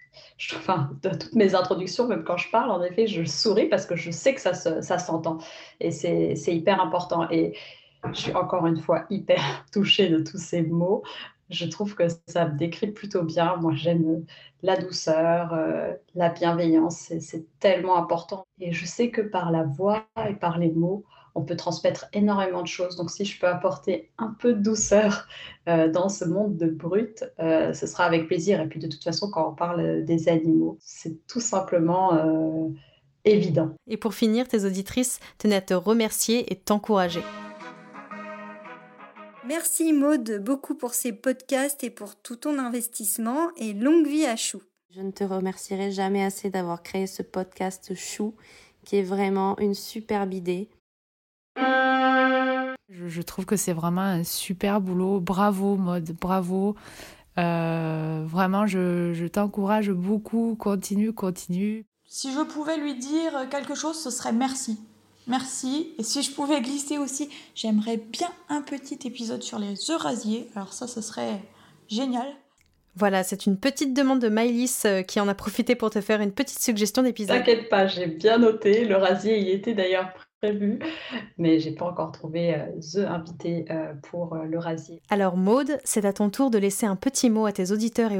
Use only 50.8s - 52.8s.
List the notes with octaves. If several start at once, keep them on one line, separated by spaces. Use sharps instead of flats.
C4